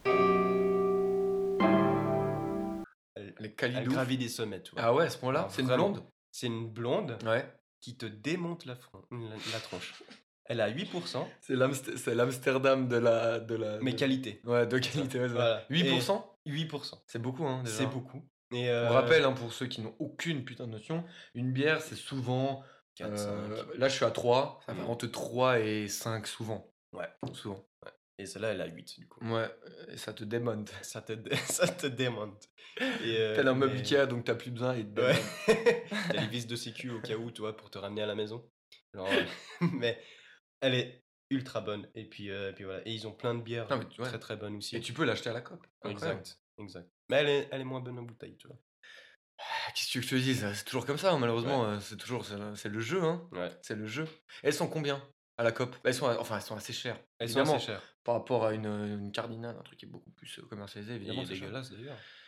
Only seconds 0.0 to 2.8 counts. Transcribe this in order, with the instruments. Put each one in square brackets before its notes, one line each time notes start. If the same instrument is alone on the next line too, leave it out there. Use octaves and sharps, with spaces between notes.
[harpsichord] F#2 B2 D#6 [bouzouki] G4
[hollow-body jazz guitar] D2 A2 C6 [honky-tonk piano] G3 E4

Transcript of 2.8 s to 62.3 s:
elle, Les elle Calidou. gravit des sommets. tu vois. Ah ouais, à ce point-là, c'est une vraiment. blonde C'est une blonde Ouais. qui te démonte la, fron- la, la tronche. Elle a 8%, C'est l'Amst- c'est l'Amsterdam de la. De la mais de- qualité. Ouais, de qualité, ouais, c'est Voilà. ça. 8% 8%. C'est beaucoup, hein, déjà. C'est beaucoup. Et euh, On rappelle, hein, pour ceux qui n'ont aucune putain de notion, une bière, c'est souvent. 4, euh, 5. là, je suis à 3. Ça va Mm. entre 3 et 5 souvent. Ouais. Souvent. Et celle-là, elle a 8 du coup. Ouais, et ça te démonte. Ça te, dé- ça te démonte. Euh, T'as un meuble mais- Ikea, donc t'as plus besoin. Et te Ouais. T'as les vis de sécu au cas où, tu vois, pour te ramener à la maison. Genre, euh, mais elle est ultra bonne. Et puis, euh, et puis voilà. Et ils ont plein de bières Non, mais tu- ouais. très très bonnes aussi. Et tu peux l'acheter à la COP. Exact, exact. Mais elle est, elle est moins bonne en bouteille, tu vois. Qu'est-ce que tu veux que je te dise? C'est toujours comme ça, hein, malheureusement. euh, C'est toujours c'est le- jeu, hein. Ouais. C'est le jeu. Elles sont combien à la COP? Elles sont, enfin, elles sont assez chères. Elles sont évidemment, assez chères. par rapport à une, une cardinale, un truc qui est beaucoup plus euh, commercialisé, évidemment. C'est dégueulasse d'ailleurs.